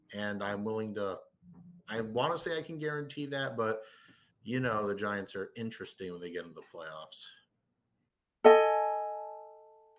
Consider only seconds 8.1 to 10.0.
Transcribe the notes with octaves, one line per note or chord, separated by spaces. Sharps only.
A4 D#5 G#5